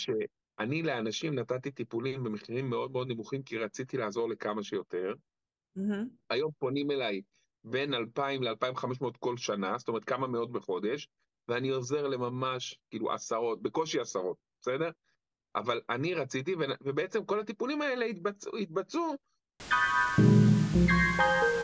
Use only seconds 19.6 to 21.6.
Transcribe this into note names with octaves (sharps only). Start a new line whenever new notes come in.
B5 C#6 D#6 F#6 G6 A6
A#2 D3 D#3 F#3 G#3
C2 F3
C6 C#6 G6 G#6 A#6 C7
C5 G#5 A#5 D#6 G6
A#4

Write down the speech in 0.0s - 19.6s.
שאני לאנשים נתתי טיפולים במחירים מאוד מאוד נמוכים, כי רציתי לעזור לכמה שיותר. מהמם. היום פונים אליי בין 2,000 ל-2,500 כל שנה, זאת אומרת כמה מאות בחודש, ואני עוזר לממש, כאילו עשרות, בקושי עשרות, בסדר? אבל אני רציתי, ובעצם כל הטיפולים האלה התבצעו, התבצעו